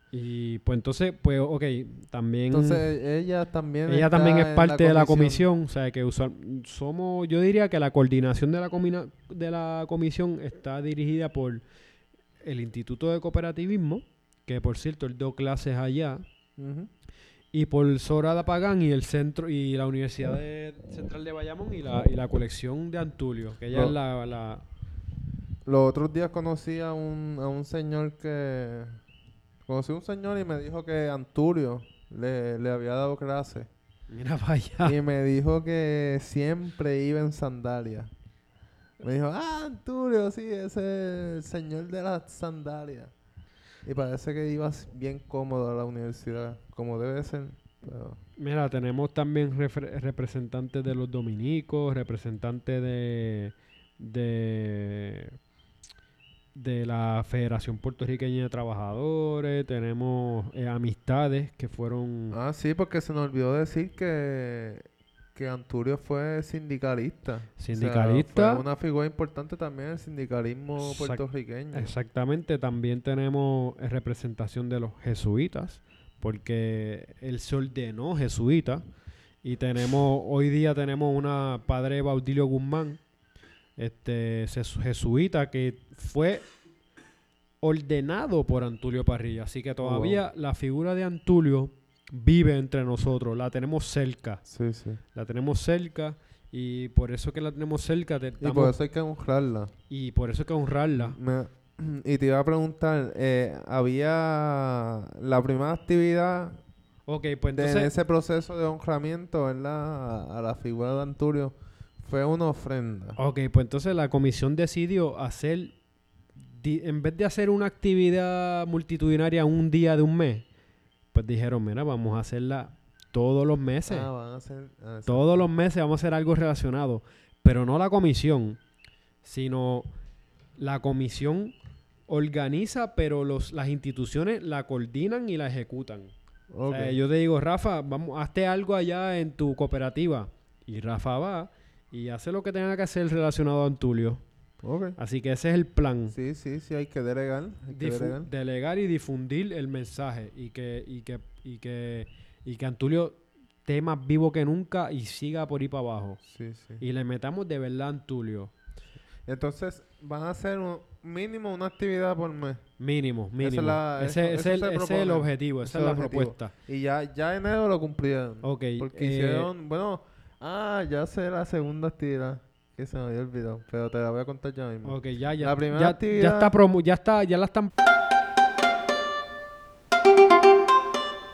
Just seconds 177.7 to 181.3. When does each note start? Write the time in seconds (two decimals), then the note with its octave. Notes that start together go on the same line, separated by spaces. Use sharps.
177.78 G5
177.86 F5
178.11 G5
178.37 G5
178.58 D5
178.63 F5
178.89 D5
179.92 F5
180.05 G4
180.17 G4
180.30 F4
180.43 G4
180.68 C5
180.94 D5